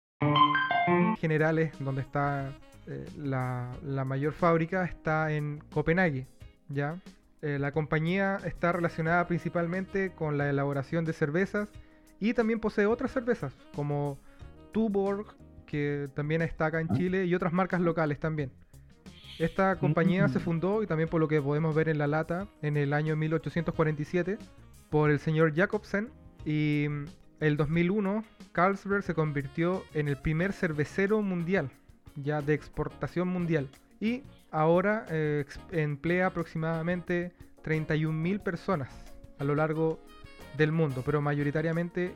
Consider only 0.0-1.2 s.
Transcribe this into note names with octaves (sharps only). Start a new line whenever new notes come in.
D3
C6
G6
F5
F3
A3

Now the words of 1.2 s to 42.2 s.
generales, donde está eh, la, la mayor fábrica, está en Copenhague. ¿ya? Eh, la compañía está relacionada principalmente con la elaboración de cervezas y también posee otras cervezas como Tuborg, que también está acá en Chile, y otras marcas locales también. Esta compañía Mm. se fundó, y también por lo que podemos ver en la lata, en el año 1847 por el señor Jacobsen y mm, el 2001 Carlsberg se convirtió en el primer cervecero mundial, ya de exportación mundial. Y ahora eh, emplea aproximadamente 31.000 personas a lo largo del mundo, pero mayoritariamente